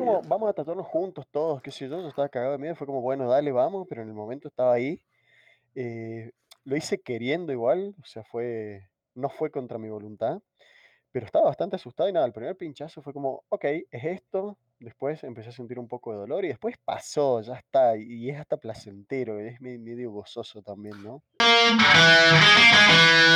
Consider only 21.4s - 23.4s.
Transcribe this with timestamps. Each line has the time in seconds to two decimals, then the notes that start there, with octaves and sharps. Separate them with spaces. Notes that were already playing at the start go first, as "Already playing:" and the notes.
Already playing: A#3
21.95 E3
22.42 G#3
22.57 A#3
22.73 G#3
22.90 E3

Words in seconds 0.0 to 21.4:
como, vamos a tatuarnos juntos todos, qué sé yo, yo estaba cagado de miedo, fue como, bueno, dale, vamos, pero en el momento estaba ahí. Eh, lo hice queriendo igual, o sea, fue, no fue contra mi voluntad, pero estaba bastante asustado y nada, el primer pinchazo fue como, ok, es esto, después empecé a sentir un poco de dolor y después pasó, ya está, y, es hasta placentero, es me- medio gozoso también, ¿no?